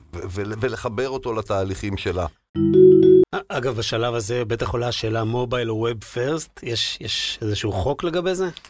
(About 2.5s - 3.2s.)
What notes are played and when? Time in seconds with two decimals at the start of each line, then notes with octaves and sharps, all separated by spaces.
2.55 F#2 D3 G3 E4
2.74 F#4
2.92 E4
3.03 F#4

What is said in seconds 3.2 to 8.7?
אגב, בשלב הזה בטח עולה השאלה מובייל או ווב פרסט, יש, איזשהו חוק לגבי זה?